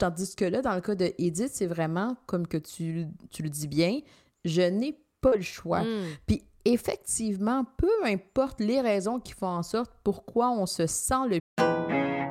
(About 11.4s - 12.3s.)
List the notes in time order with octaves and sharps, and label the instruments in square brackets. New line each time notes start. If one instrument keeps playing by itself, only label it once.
[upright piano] A#1 E2 E3 [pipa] G#3 G4 B4
[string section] C#3